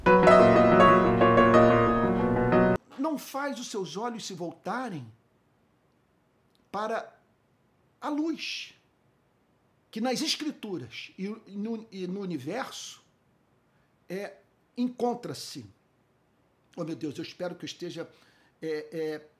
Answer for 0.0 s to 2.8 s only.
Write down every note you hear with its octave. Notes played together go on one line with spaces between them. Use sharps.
F#3 B4
F#3 E5
D#5
A#2
A#2 D#5
F#3
C#5
F#3
A#2
A#2 C#5
A#2 C#5
A#2 D#5
A#2
A#2
F#3
B2
B2
F#3 D#5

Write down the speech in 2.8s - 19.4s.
não faz os seus olhos se voltarem para a luz, que nas escrituras e no, e no universo é, encontra-se. Oh meu Deus, eu espero que eu esteja é, é,